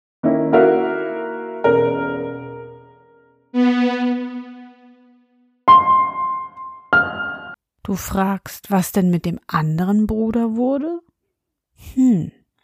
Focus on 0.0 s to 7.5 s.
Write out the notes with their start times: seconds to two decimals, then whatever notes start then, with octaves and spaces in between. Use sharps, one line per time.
0.23 D#3 A#3 C#4 E4
0.52 A#3 E4 F#4 A#4 E5 F5
1.64 E1 C#4 A#4
3.53 B3
5.68 C6
6.93 F6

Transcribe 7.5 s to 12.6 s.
Du fragst, was denn mit dem anderen Bruder wurde? Hm,